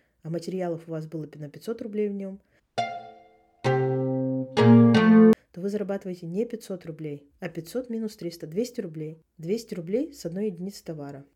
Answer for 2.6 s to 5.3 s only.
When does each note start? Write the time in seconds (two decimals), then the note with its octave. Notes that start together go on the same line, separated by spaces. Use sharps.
2.78 F5
3.64 C3 G4
4.57 A#2 A#3 G#4
4.94 F3 A3